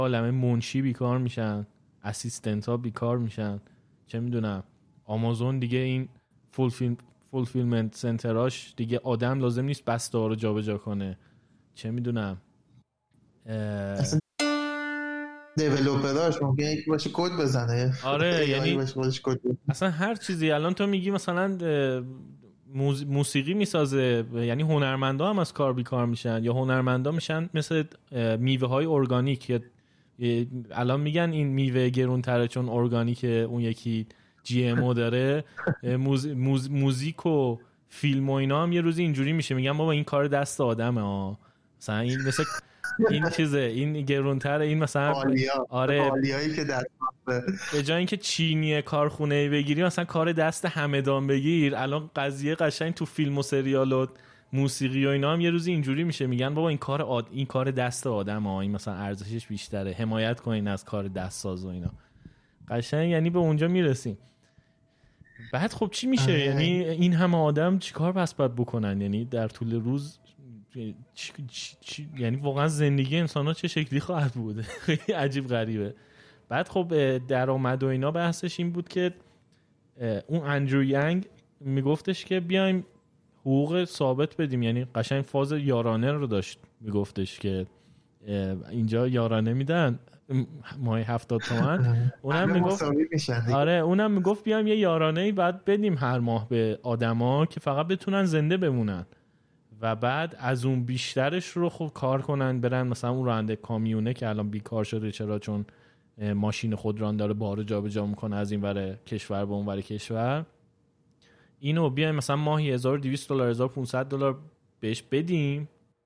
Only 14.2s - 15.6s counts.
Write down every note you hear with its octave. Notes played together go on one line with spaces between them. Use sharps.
D4